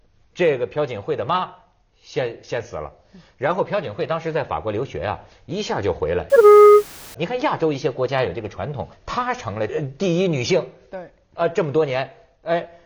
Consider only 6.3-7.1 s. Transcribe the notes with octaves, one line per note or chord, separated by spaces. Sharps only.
C#5
A#4
G#4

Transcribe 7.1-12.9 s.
你看亚洲一些国家有这个传统，她成了第一女性。对。啊，这么多年，哎，